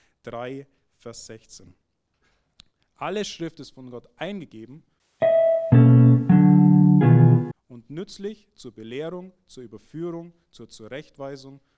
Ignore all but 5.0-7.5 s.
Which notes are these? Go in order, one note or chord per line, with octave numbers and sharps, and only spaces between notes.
D#5 E5
B2 A#3 C#4 A4
D3 F#3
B2 D#3 E3 B3 F4 G#4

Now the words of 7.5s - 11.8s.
und nützlich zur Belehrung, zur Überführung, zur Zurechtweisung